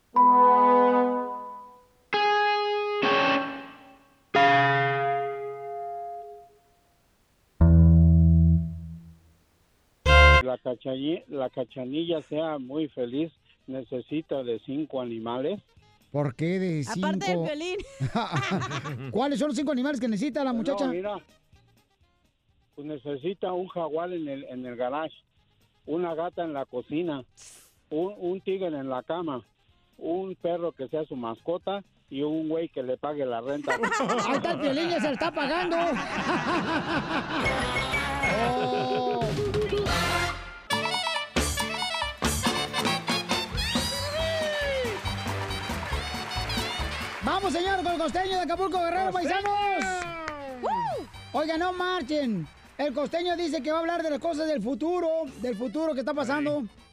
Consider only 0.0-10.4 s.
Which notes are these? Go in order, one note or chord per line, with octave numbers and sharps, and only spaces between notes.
G#3 B3 B5
G#4
C#4 D4 C#5 G5
G#4 F5
E2
D2 C5 F5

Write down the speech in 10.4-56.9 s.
la, la cachanilla sea muy feliz, necesita de cinco animales. ¿Por qué de cinco? Aparte del violín. ¿Cuáles son los cinco animales que necesita la muchacha? No, mira, pues necesita un jaguar en el, en el garage, una gata en la cocina, un, un tigre en la cama, un perro que sea su mascota y un güey que le pague la renta. Ahí está el violín, ya se está pagando. Oh. Vamos, señor, con el costeño de Acapulco, Guerrero, paisanos. Oiga, no marchen. El costeño dice que va a hablar de las cosas del futuro, del futuro que está pasando,